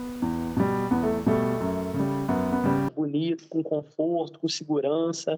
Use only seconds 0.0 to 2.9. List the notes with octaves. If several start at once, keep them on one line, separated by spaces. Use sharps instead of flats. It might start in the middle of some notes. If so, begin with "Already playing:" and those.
Already playing: B3
E2
B2 G3
E2 B3
A3
B2 G3 A3
F#2
C#3
G3
F#2 B3
B3
C#3 G3